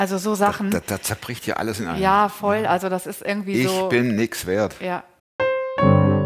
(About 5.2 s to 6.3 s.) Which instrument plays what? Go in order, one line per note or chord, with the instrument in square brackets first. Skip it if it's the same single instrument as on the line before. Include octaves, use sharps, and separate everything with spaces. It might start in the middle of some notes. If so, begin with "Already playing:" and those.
[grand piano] C5
[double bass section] G2 D3 G3 C4 [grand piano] C#5